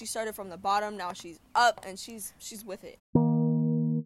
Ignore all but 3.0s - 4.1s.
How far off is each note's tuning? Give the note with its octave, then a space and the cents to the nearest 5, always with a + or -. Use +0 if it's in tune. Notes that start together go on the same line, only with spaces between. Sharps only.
D#3 +30 A#3 +20